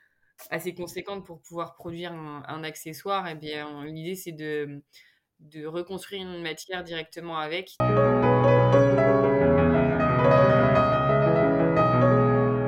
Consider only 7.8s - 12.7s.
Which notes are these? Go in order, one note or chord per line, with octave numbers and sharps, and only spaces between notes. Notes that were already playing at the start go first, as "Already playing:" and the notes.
Already playing: B1 D#5
G#3
C#5
B2
B1 B4
B1 C#5
B4
B1
C#3 C#5
G3
E5
C#3
C#3
E2
E2
C#2 E5
C#2
D#5
B2
B4
C#2 C#5
D#5
C#5
G3
D#5
C#2 E5
C#2 D#5
C#2 D#5
G#3 E5
E3 D#5
E5
C#3
E3
B1 D#5
B2
C#5
G#3